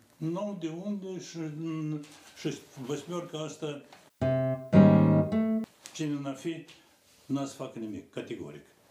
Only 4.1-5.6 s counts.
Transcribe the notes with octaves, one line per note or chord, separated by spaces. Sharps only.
C3
G#2 D#3 G3 A#3 C#4
A3